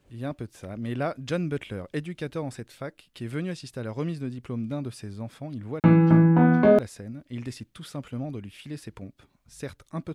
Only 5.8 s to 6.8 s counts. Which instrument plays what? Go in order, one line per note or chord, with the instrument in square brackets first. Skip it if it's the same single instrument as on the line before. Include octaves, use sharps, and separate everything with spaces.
[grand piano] E3
E3
B3
G#3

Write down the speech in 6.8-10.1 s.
la scène et il décide tout simplement de lui filer ses pompes, certes un peu